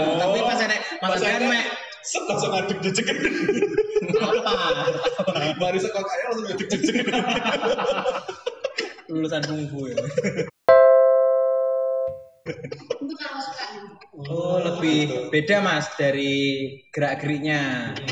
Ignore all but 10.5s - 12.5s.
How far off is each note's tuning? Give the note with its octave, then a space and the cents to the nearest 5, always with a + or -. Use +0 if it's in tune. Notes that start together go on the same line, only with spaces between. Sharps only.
C5 +10 E5 +0